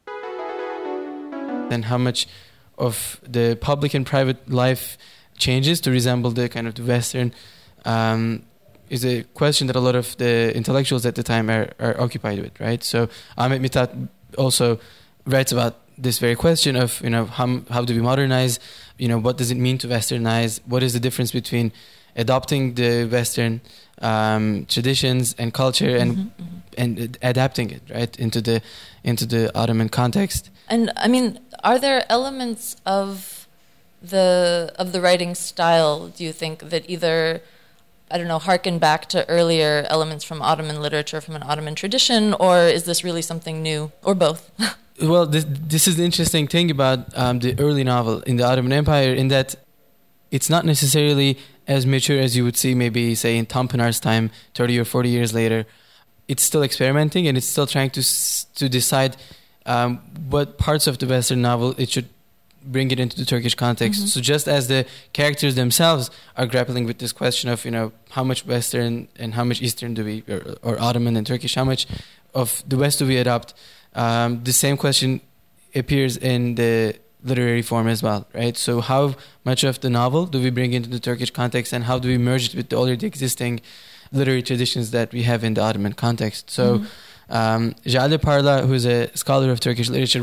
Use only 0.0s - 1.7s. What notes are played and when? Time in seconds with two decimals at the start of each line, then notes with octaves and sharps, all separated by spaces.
0.07 G#4 B4
0.23 F#4 A4
0.38 E4 G#4
0.49 F#4 A4
0.59 G#4 B4
0.70 F#4 A4
0.85 D4 F#4
1.32 C#4 E4
1.48 B3 D4